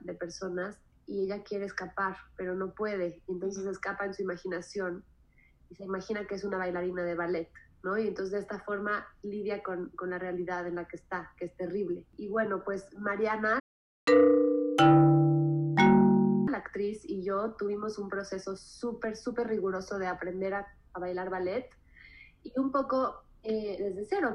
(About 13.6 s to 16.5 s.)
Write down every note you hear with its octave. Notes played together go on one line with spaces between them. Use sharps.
D4 A#4 B4
D3 E4 G5
G3 A#3 F#4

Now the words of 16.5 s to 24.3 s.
la actriz, y yo tuvimos un proceso súper, súper riguroso de aprender a, bailar ballet y un poco eh, desde cero,